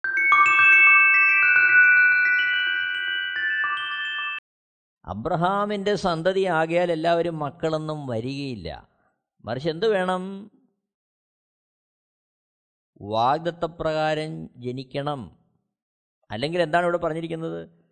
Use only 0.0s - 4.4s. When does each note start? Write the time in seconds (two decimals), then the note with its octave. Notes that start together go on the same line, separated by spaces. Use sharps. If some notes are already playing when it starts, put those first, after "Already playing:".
0.04 G6
0.17 C#7
0.32 D6
0.46 E7
0.59 G6
0.72 C#7
0.87 D6
1.00 E7
1.14 B6
1.29 D7
1.43 F#6
1.56 F#6
1.69 B6
1.83 D7
1.97 F#6
2.12 F#6
2.25 B6
2.39 F#7
2.53 G6
2.67 G6
2.80 B6
2.95 F#7
3.08 G6
3.22 G6
3.36 A6
3.50 E7
3.64 D6
3.77 G7
3.91 A6
4.05 E7
4.18 D6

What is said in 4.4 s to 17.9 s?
അബ്രഹാമിന്റെ സന്തതി ആകിയാൽ എല്ലാവരും മക്കളൊന്നും വരികയില്ല. മറിച്ച് എന്ത് വേണം? വാഗ്ദത്തപ്രകാരം ജനിക്കണം. അല്ലെങ്കിൽ എന്താണ് ഇവിടെ പറഞ്ഞിരിക്കുന്നത്?